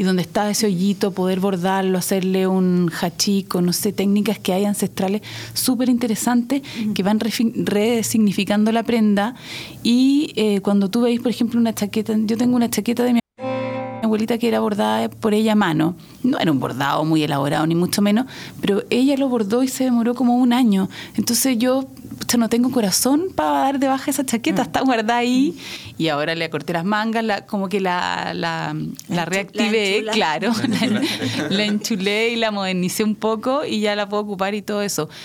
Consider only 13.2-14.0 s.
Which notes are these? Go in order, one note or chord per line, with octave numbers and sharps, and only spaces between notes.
A#2 G3 C4